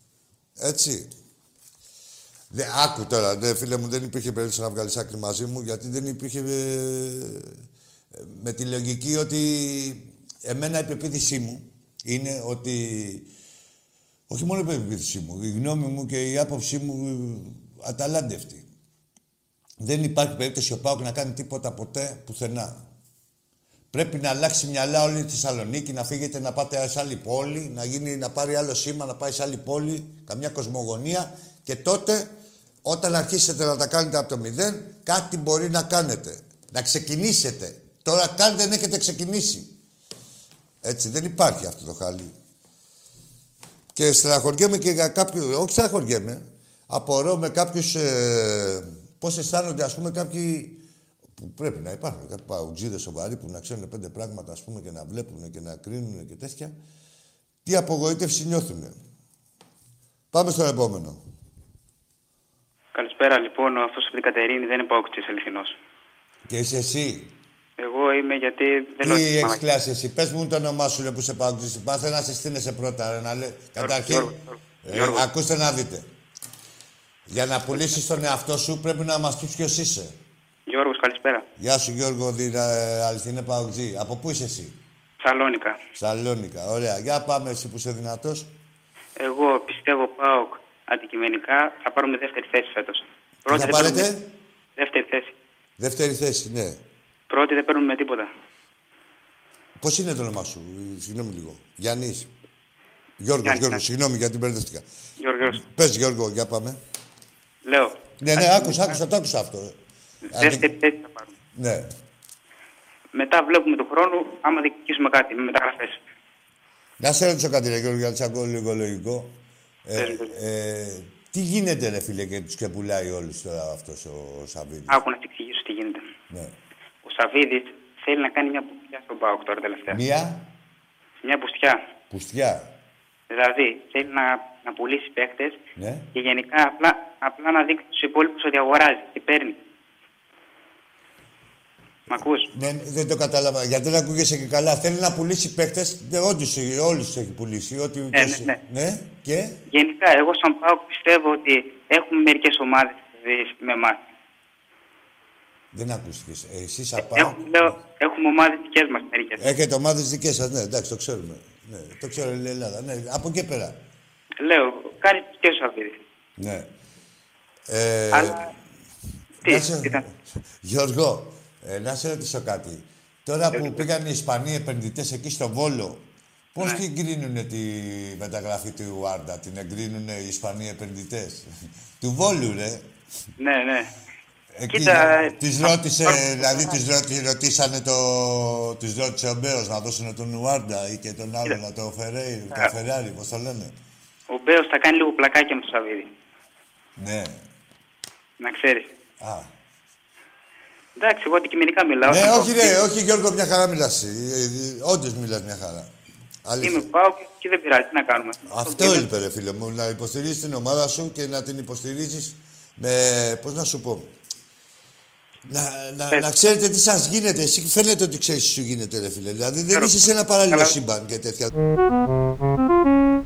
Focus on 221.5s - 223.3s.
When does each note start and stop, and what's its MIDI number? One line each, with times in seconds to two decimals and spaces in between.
221.52 221.73 51
221.77 221.86 66
221.89 222.05 59
222.06 222.31 48
222.38 222.56 49
222.57 222.69 60
222.69 222.82 65
222.85 223.17 61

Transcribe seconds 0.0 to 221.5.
Έτσι. Δε, άκου τώρα, δε, φίλε μου, δεν υπήρχε περίπτωση να βγάλεις άκρη μαζί μου, γιατί δεν υπήρχε ε, ε, με τη λογική ότι εμένα η πεποίθησή μου είναι ότι όχι μόνο η πεποίθησή μου, η γνώμη μου και η άποψή μου ε, αταλάντευτη. Δεν υπάρχει περίπτωση ο Πάοκ να κάνει τίποτα ποτέ πουθενά. Πρέπει να αλλάξει μυαλά όλη η Θεσσαλονίκη, να φύγετε να πάτε σε άλλη πόλη, να, γίνει, να πάρει άλλο σήμα, να πάει σε άλλη πόλη, καμιά κοσμογονία και τότε όταν αρχίσετε να τα κάνετε από το μηδέn, κάτι μπορεί να κάνετε. Να ξεκινήσετε. Τώρα καν δεν έχετε ξεκινήσει. Έτσι, δεν υπάρχει αυτό το χάλι. Και στεναχωριέμαι και για κάποιους. Όχι στεναχωριέμαι. Απορώ με κάποιους. Ε, Πώς αισθάνονται, ας πούμε, κάποιοι. Που πρέπει να υπάρχουν. Κάποιοι παουτζίδε σοβαροί που να ξέρουν πέντε πράγματα, ας πούμε, και να βλέπουν και να κρίνουν και τέτοια. Τι απογοήτευση νιώθουν. Πάμε στον επόμενο. Καλησπέρα λοιπόν, αυτός από την Κατερίνη δεν είναι παόκτη αληθινός. Και είσαι εσύ; Εγώ είμαι γιατί δεν λέω Τι τις έχεις μαλακίες. κλάσει εσύ; Πες μου το όνομά σου ρε, που σε παγκοσμίω. Πάθε να συστήνεσαι πρώτα. Ρε, να λέ... Καταρχήν, Γιώργο, ε, Γιώργο. ακούστε να δείτε. Για να πουλήσεις τον εαυτό σου πρέπει να μας πεις ποιος είσαι. Γιώργος, καλησπέρα. Γεια σου Γιώργο, διρα, ε, αληθινέ παουτζή. Από πού είσαι εσύ; Σαλόνικα. Σαλόνικα. Ωραία. Για πάμε εσύ που είσαι δυνατός. Εγώ πιστεύω ΠΑΟΚ αντικειμενικά θα πάρουμε δεύτερη θέση φέτος. Τι θα δεν πάρετε; παίρνουμε- Δεύτερη θέση. Δεύτερη θέση, ναι. Πρώτη δεν παίρνουμε τίποτα. Πώς είναι το όνομά σου, ε, συγγνώμη λίγο. Γιάννης. Γιώργος, Γιάννης, Γιώργος, ναι. συγγνώμη γιατί μπερδεύτηκα. Γιώργος, Πες Γιώργο, για πάμε. λέω. Ναι, ναι, άκουσα, άκουσα, το άκουσα αυτό. Δεύτερη θέση θα πάρουμε. Ναι. Μετά βλέπουμε τον χρόνο άμα διεκδικήσουμε κάτι με μεταγραφές. Να σε ρωτήσω κάτι, ρε Γιώργο, για τσακώ λίγο λογικό. Ε, Πες μου. ε, τι γίνεται, ρε φίλε, και τους και πουλάει όλους τώρα αυτός ο Σαββίδης; Άκου να σου εξηγήσω τι γίνεται. Ναι. Ο Σαββίδης θέλει να κάνει μια πουστιά στον ΠΑΟΚ τώρα τελευταία. Μία Μια πουστιά. πουστιά. Δηλαδή θέλει να, να πουλήσει παίχτες Ναι. και γενικά απλά, απλά να δείξει στους υπόλοιπους ότι αγοράζει και παίρνει. Μ' ακούς; Ναι, δεν το κατάλαβα. Γιατί δεν ακούγεσαι και καλά. Θέλει να πουλήσει παίκτες. Όντως, όλους τους έχει πουλήσει. Ό,τι Ναι, και- ναι, ναι. Και; Γενικά, εγώ σαν ΠΑΟΚ πιστεύω ότι έχουμε μερικές ομάδες δηλαδή, με εμάς. Δεν ακούστηκες. Ε, Εσείς απά... Έχουμε, λέω, έχουμε ομάδες δικές μας μερικές. Έχετε ομάδες δικές σας, ναι, εντάξει, το ξέρουμε. Ναι, το ξέρω η Ελλάδα. Ναι, από εκεί πέρα. Λέω, κάνει και ο Σαββίδης. Ναι. Ε, Αλλά, τι, να σε- τι ήταν. Γιώργο, ε, να σε ρωτήσω κάτι. Τώρα που πήγαν οι Ισπανοί επενδυτές εκεί στο Βόλο, πώς Ναι. την εγκρίνουν τη μεταγραφή του Ιουάρντα, την εγκρίνουν οι Ισπανοί επενδυτές; του Βόλου, ρε. Ναι, ναι. Εκεί, Κοίτα, τις ρώτησε, δηλαδή τις ρώτη, ρωτήσανε το... Τις ρώτησε ο Μπέος να δώσουν τον Ιουάρντα ή και τον άλλο, να το Φερέι, το Φεράρι, πώς το λένε. Ο Μπέος θα κάνει λίγο πλακάκι με τον Σαββίδη. Ναι. Να ξέρεις. Α. Εντάξει, εγώ αντικειμενικά μιλάω. Ναι, Σαν όχι ΠΑΟΚ. ρε, όχι Γιώργο, μια χαρά μιλάς. Ε, ε, Όντως μιλάς μια χαρά. Αλήθεια. Είμαι ΠΑΟΚ και δεν πειράζει, τι να κάνουμε. Αυτό Είμαι- είπε ρε φίλε μου, να υποστηρίζεις την ομάδα σου και να την υποστηρίζεις με, πώς να σου πω, να, να, Πες. να ξέρετε τι σας γίνεται. Εσύ φαίνεται ότι ξέρεις τι σου γίνεται ρε φίλε. Δηλαδή δεν Ξέρω. είσαι σε ένα παράλληλο Καλά. σύμπαν και τέτοια.